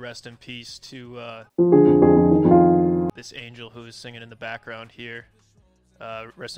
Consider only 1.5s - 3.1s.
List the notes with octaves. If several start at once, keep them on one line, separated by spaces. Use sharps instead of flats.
F3
D3 G#4
F2
F2 G#4
F2
D#3
F2
F4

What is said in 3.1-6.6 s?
this angel who is singing in the background here. Uh, rest